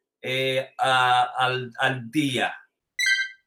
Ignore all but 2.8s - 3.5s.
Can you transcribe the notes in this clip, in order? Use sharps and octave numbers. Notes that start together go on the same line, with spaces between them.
G6 B6 C7